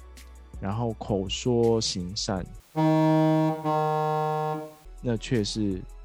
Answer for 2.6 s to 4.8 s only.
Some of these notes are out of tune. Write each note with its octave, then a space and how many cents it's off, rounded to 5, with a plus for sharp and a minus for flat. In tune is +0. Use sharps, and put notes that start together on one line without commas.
D#3 +20
D#3 -20